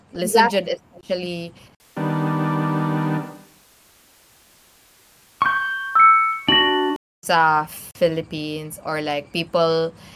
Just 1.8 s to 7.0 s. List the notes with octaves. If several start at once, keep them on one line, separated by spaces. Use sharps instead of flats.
D#3 G3 B3 D4
C#6 G6
E6 C#7
D4 F#4 A#6 F#7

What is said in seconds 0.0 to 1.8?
Listen exactly. Especially